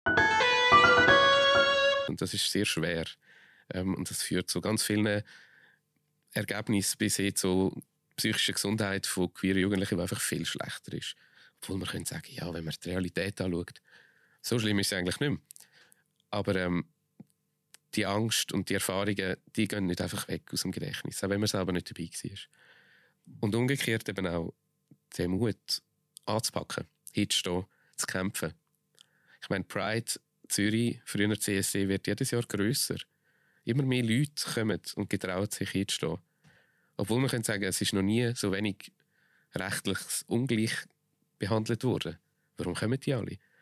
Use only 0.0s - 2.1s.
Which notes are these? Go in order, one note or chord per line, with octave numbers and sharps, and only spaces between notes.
F#6
A4 G#6
B4
D6
F6
F#6
C#5 G#6
F6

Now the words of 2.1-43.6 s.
Und das ist sehr schwer. Ähm, und das führt zu ganz vielen Ergebnissen bis hin zu psychischer Gesundheit von queeren Jugendlichen, die einfach viel schlechter ist. Obwohl man könnte sagen, ja, wenn man die Realität anschaut, so schlimm ist es eigentlich nicht mehr. Aber ähm, die Angst und die Erfahrungen, die gehen nicht einfach weg aus dem Gedächtnis, auch wenn man selber nicht dabei war. Und umgekehrt eben auch den Mut anzupacken, hinzustehen, zu kämpfen, ich meine, Pride Zürich, früher CSC, wird jedes Jahr grösser. Immer mehr Leute kommen und getrauen sich hinzustehen. Obwohl man kann sagen, es ist noch nie so wenig rechtlich ungleich behandelt worden. Warum kommen die alle?